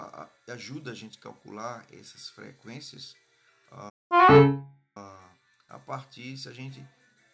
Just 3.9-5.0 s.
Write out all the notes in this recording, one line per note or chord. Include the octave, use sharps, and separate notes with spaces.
F4
F#4
C#3 A4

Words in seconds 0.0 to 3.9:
ajuda a gente a calcular essas frequências